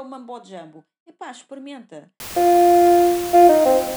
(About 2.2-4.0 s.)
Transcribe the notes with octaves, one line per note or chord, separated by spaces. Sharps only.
F4
F4
D#4
C4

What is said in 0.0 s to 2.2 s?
Mambo Jumbo. Epá, experimenta.